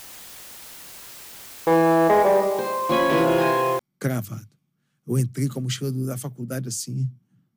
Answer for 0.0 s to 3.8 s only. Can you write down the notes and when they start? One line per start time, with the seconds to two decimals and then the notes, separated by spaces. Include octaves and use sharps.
1.67 E3
2.09 G#3
2.24 G3
2.59 C5
2.89 F3 C#4 G#5 B5
3.10 C3 E3 F4 G#5
3.38 C5 D#5 G#5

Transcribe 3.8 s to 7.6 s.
cravado. Eu entrei com a mochila da faculdade assim.